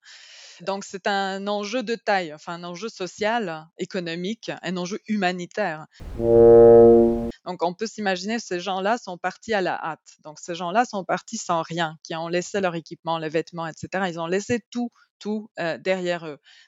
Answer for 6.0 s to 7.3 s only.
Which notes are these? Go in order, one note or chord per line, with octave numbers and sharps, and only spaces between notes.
A#2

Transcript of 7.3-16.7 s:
Donc, on peut s'imaginer, ces gens-là sont partis à la hâte. Donc, ces gens-là sont partis sans rien, qui ont laissé leur équipement, les vêtements, etc. Ils ont laissé tout, tout euh, derrière eux.